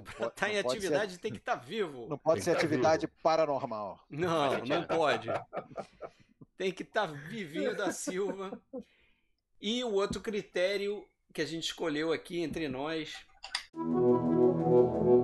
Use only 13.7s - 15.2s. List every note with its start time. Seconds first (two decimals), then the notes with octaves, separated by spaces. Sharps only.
13.76 E2 E4
13.93 B2 F#4
14.10 E2 E4
14.28 B2 E4
14.45 E2 C#4
14.62 B2 B3
14.74 G3
14.80 E2 A3
14.96 B2 A3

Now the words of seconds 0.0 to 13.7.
Para estar tá em atividade ser, tem que estar tá vivo. Não pode ser tá atividade vivo. paranormal. Não, não pode. Tem que estar tá vivinho da Silva. E o outro critério que a gente escolheu aqui entre nós